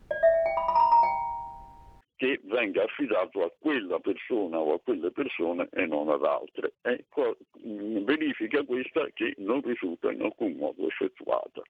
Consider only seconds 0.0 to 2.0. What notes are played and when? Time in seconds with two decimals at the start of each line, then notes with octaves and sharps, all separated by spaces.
0.11 D5
0.23 E5
0.34 G5
0.46 G5
0.57 B5
0.68 B5
0.75 A#5
0.80 B5
0.92 A#5
1.03 G5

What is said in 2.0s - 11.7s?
che venga affidato a quella persona o a quelle persone e non ad altre. Ecco, verifica questa che non risulta in alcun modo effettuata.